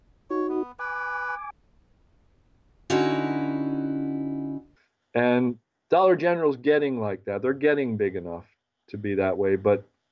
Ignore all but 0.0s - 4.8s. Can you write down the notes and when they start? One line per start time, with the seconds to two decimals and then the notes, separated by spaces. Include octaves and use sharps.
0.30 D#4 F#4 C#5
0.49 B3
0.79 B4 G#5 D6
2.90 D3 C#4 D#4 E4 F#4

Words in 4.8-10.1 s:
and Dollar General's getting like that. They're getting big enough to be that way. But